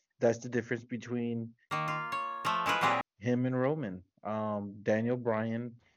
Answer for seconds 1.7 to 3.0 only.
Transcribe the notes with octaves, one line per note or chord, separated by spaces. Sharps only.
D#3 A#3
F4
C#5
F3 A3
G#3 E4 F4 B4
A#2 F#3 G3 C4 G4 G#4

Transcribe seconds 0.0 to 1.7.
that's the difference between